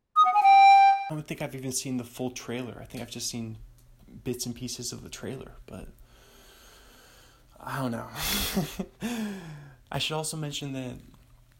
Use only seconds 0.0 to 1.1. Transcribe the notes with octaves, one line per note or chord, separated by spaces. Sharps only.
D#6
F#5
G#5
G5